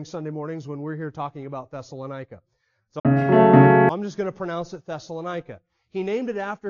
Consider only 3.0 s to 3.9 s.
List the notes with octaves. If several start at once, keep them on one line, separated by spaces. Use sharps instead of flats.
C#3
F#3 A3
C#3